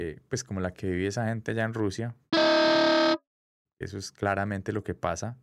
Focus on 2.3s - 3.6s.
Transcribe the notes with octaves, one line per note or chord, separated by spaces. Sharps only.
E4 D#5